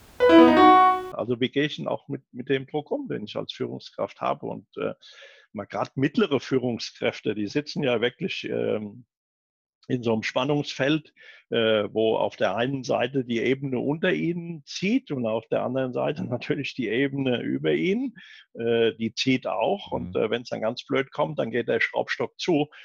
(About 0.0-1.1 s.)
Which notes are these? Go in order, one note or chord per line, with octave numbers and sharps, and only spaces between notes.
B4
E4
B3
D#4
F#4